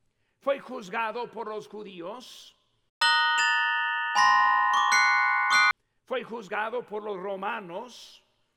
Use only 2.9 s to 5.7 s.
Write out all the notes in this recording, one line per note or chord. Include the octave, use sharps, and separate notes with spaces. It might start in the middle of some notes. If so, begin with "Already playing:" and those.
A#5 D#6 F#6 A#6 F#7 G7
A6 E7 F7
G#5 B5 C6 A#6
C#6 D6
F#6 C7 C#7
C#6 D#6 F#6 C7 D7